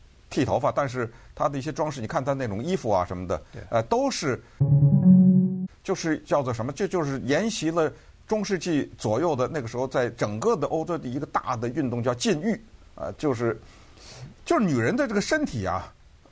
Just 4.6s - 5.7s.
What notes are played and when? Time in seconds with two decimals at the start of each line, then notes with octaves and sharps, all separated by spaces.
4.61 C#3
4.71 C#3
4.82 C#3
4.92 G3
5.02 F#3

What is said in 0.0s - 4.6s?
剃头发，但是她的一些装饰，你看她那种衣服啊什么的，呃，都是